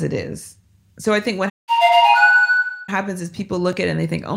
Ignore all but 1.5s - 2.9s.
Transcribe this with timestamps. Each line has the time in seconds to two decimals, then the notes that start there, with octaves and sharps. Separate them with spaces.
1.69 A#5
1.80 F5
1.92 A#5
2.04 G#5
2.15 F#6